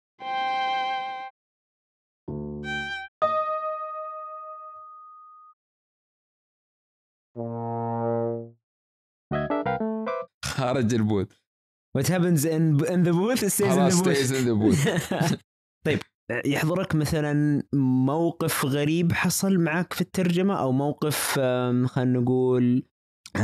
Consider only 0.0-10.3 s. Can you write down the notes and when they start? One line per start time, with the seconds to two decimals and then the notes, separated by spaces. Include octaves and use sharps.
0.23 C5 G5
2.28 D2
2.64 G5
3.22 D#5 D#6
7.36 A#2
9.31 D2 F#4 D#5 E5 G#6
9.50 D4 G#4 A#4 E5
9.65 C2 A#4 B4 F5 G5
9.80 A3
10.06 B4 C5 E5 D6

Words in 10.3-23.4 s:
خارج البوث What happens in, in the booth stays in the booth. Stays in the booth. طيب يحضرك مثلا موقف غريب حصل معك في الترجمة أو موقف خلينا نقول